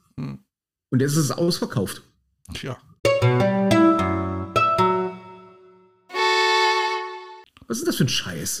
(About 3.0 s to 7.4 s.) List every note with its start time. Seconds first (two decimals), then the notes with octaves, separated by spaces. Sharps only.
3.05 C#5
3.22 B2
3.40 G3
3.71 E4
3.99 F#2
4.56 E5
4.78 F#3
6.12 F#4 A4